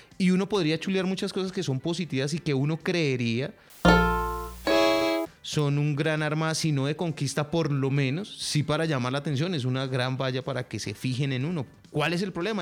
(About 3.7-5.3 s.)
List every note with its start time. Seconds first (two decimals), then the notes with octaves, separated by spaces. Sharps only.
3.85 A#1 F4 A4
4.67 E4 G#4 C#5